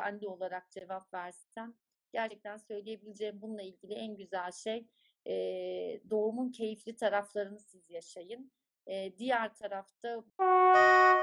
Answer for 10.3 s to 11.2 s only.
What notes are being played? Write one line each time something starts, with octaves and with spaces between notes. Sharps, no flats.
F#4
D#5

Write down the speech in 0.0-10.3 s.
anne olarak cevap versem gerçekten söyleyebileceğim bununla ilgili en güzel şey eee, doğumun keyifli taraflarını siz yaşayın. Eee, diğer tarafta